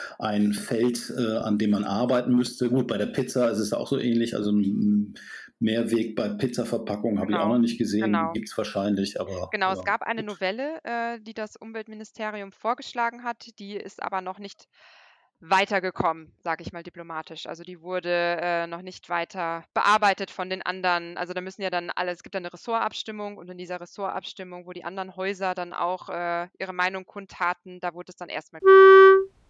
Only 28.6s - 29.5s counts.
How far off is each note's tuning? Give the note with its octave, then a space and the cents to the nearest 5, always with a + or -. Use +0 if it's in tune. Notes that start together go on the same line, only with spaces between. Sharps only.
G4 -35